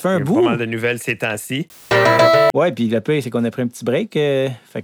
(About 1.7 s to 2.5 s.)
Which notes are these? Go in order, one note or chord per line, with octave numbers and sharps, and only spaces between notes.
A#2 G3 C4 G4
E4
E4
D3